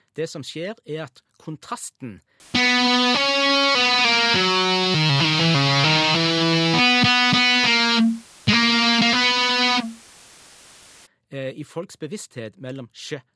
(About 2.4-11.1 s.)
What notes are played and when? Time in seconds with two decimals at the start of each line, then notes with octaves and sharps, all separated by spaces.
2.55 B3
3.15 C#4
3.75 B3
4.05 A#3
4.35 F#3
4.94 D#3
5.09 C#3
5.20 E3
5.24 D#3
5.39 E3
5.54 C#3
5.84 D#3
6.14 E3
6.74 B3
7.04 B3
7.33 B3
7.63 A#3
8.49 G#3
8.53 A#3
9.02 A#3
9.13 B3